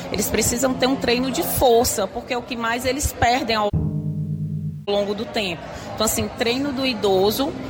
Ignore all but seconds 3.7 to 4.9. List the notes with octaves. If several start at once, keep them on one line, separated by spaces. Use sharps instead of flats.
G2 D3 D#3 G#3